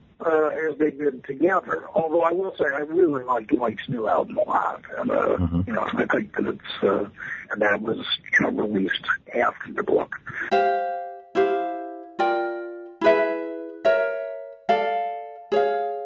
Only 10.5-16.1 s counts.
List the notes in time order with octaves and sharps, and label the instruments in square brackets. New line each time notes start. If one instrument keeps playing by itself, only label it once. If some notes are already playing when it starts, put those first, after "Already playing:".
[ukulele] G4 C5 F5
E4 G4 C5 F5
F4 A#4 D5 G5
E4 G#4 B4 E5
A#4 C#5 E5
A4 D5 F5
G#4 C#5 F5